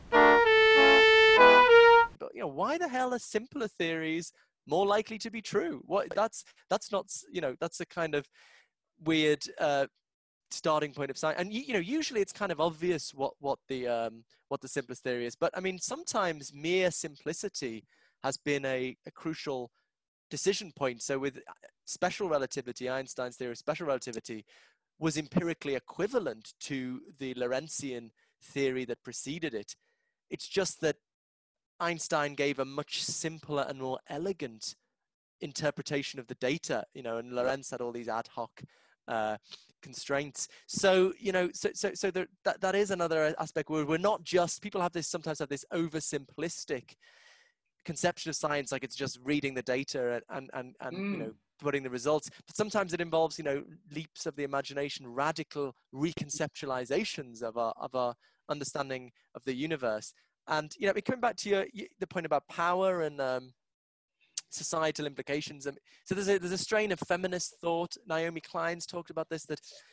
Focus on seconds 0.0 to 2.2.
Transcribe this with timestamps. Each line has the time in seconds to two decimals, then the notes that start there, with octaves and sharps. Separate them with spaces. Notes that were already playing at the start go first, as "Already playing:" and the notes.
0.13 A3 D4 F#4 A#4
0.44 A4
0.75 A3 C#4 F4
1.37 G#3 B3 E4 G4 B4
1.69 A#4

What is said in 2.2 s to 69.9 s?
But you know, why the hell are simpler theories more likely to be true? What that's that's not you know that's a kind of weird uh, starting point of science. And you, you know usually it's kind of obvious what what the um what the simplest theory is. But i mean sometimes mere simplicity has been a, a crucial decision point. So with special relativity einstein's theory of special relativity was empirically equivalent to the lorentzian theory that preceded it. It's just that einstein gave a much simpler and more elegant interpretation of the data you know and lorentz had all these ad hoc uh, constraints. So you know, so so so there, that that is another aspect where we're not just people have this sometimes have this oversimplistic conception of science, like it's just reading the data and and and Mm. you know putting the results. But sometimes it involves you know leaps of the imagination, radical reconceptualizations of our of our understanding of the universe. And you know, coming back to your the point about power and um, societal implications. Um, so there's a there's a strain of feminist thought. Naomi Klein's talked about this that